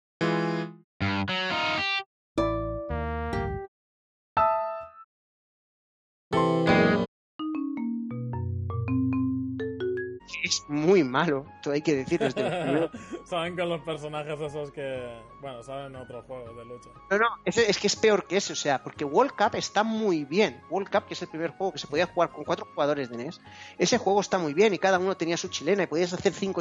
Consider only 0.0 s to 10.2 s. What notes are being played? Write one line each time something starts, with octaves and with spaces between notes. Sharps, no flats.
E3 G#3 F4
G2
F#3
D#4 F4
G4
A1 E4 D5
D#2 D#3 A#3
A1 D2 G2 G4
E5 A5 D#6 E6
C3 E3 A4 C6
A#1 F#2 G#3 B3 D4 G5
D#4
C#4
A#3
B2
F#2
A#2
C4
C4
A4
F#4
G#6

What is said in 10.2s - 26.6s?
es muy malo, todo hay que decir saben con los personajes esos que, bueno, saben otros juegos de lucha. No, no, es, que es peor que ese, o sea, porque World Cup está muy bien. World Cup, que es el primer juego que se podía jugar con cuatro jugadores de NES, ese juego está muy bien y cada uno tenía su chilena y podías hacer cinco